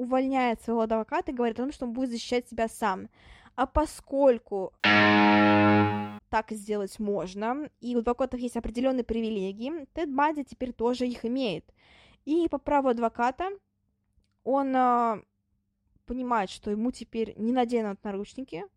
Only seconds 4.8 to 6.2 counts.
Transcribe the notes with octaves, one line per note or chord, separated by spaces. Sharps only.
G#2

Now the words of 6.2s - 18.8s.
так сделать можно, и у адвокатов есть определенные привилегии, Тед Банди теперь тоже их имеет. И по праву адвоката он а, понимает, что ему теперь не наденут наручники,